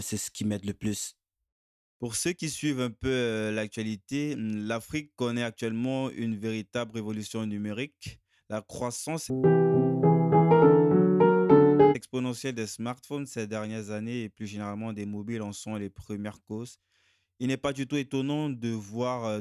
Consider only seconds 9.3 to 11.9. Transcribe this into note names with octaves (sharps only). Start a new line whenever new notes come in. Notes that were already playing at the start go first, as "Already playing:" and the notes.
Already playing: C3
E3 G4
C3
E3 G#4
E3 G#4
A#4
D3 A4
F#3
F#3 A#4
D3 A4
G#4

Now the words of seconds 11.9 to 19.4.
exponentielle des smartphones ces dernières années et plus généralement des mobiles en sont les premières causes il n'est pas du tout étonnant de voir euh,